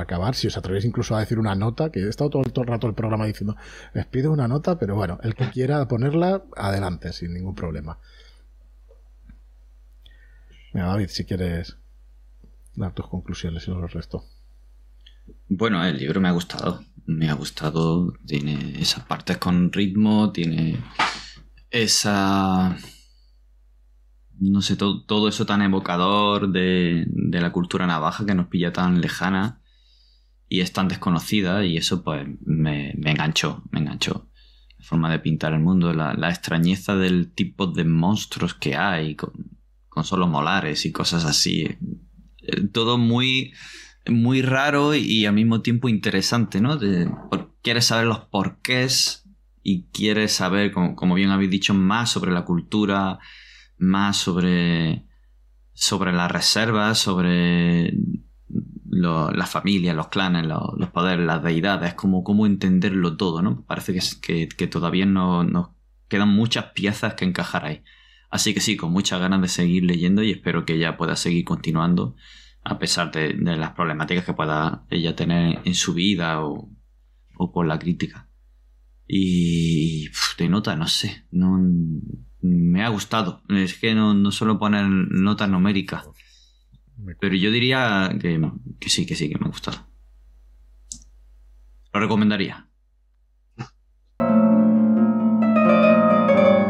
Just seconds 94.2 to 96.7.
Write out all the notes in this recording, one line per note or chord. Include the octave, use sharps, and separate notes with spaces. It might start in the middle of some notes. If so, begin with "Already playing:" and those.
Already playing: A#2 F3 D4 C#5 E5
A3
D4
F3
A#2
A3
D4 E5
D#5
F3 D5
D#5
A#2
G#3 D5
C#5
G2 D5
C#5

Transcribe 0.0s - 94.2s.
acabar, si os atrevéis incluso a decir una nota, que he estado todo, el rato el programa diciendo, les pido una nota, pero bueno, el que quiera ponerla, adelante, sin ningún problema. Mira, David, si quieres dar tus conclusiones y lo resto. Bueno, el libro me ha gustado, me ha gustado, tiene esas partes con ritmo, tiene esa no sé, todo, eso tan evocador de, la cultura navaja que nos pilla tan lejana y es tan desconocida y eso pues me, enganchó, me enganchó. La forma de pintar el mundo, la, extrañeza del tipo de monstruos que hay con, solo molares y cosas así. Eh, todo muy, muy raro y, al mismo tiempo interesante, ¿no? quieres saber los porqués y quieres saber, como bien habéis dicho, más sobre la cultura más sobre, sobre las reservas, sobre la familia, los clanes, los poderes, las deidades, como cómo entenderlo todo, ¿no? Parece que, que, todavía nos no quedan muchas piezas que encajar ahí. Así que sí, con muchas ganas de seguir leyendo y espero que ella pueda seguir continuando a pesar de, las problemáticas que pueda ella tener en su vida o, o por la crítica. Y de nota, no sé, no, me ha gustado. Es que no, no solo poner nota numérica. Pero yo diría que, sí, que sí, que me ha gustado. Lo recomendaría.